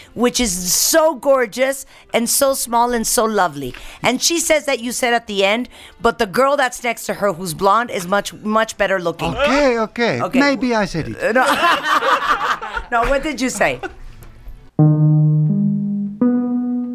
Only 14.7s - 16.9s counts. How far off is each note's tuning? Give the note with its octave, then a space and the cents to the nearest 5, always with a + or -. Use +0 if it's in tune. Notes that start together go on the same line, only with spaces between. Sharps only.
D#3 -35
G#3 -45
B3 -10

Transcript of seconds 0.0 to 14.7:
which is so gorgeous and so small and so lovely. And she says that you said at the end, but the girl that's next to her who's blonde is much much better looking. Okay, okay, Okay. Maybe I said it. No, no what did you say?